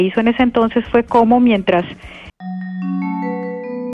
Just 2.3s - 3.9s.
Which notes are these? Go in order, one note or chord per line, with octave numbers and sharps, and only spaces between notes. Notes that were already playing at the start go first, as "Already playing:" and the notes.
F#3
F#3
C#4
A3
B4
B4
B3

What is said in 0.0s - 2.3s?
hizo en ese entonces fue como mientras